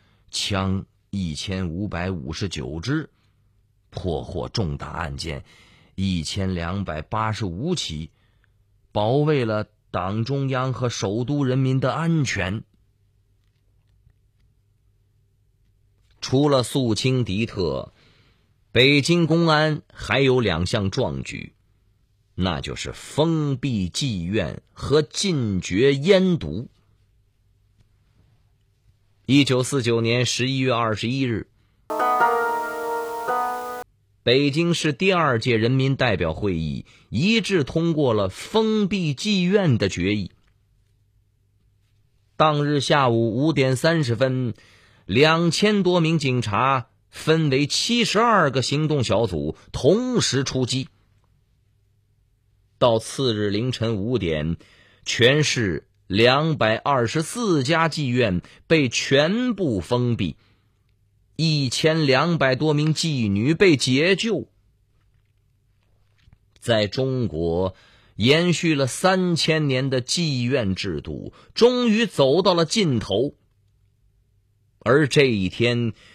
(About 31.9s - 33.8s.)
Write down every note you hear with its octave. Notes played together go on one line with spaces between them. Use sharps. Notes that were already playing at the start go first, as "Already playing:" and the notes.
Already playing: A3 D#4
B3 B4
A#3 A#4
B3 B4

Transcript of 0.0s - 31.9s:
枪一千五百五十九支，破获重大案件一千两百八十五起，保卫了党中央和首都人民的安全。除了肃清敌特，北京公安还有两项壮举，那就是封闭妓院和禁绝烟毒。一九四九年十一月二十一日，